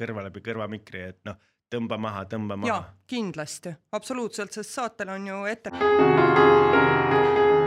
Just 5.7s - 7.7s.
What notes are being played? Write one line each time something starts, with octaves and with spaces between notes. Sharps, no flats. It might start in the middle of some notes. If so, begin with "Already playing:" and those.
Already playing: F2
G#4
C3 D#3 F#4
F4
F2 G#4
C3 D#3 A#4
F2 G#4
G#4
D#3